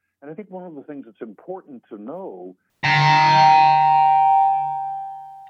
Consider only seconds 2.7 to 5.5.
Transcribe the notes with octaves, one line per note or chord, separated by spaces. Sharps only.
G5 A#5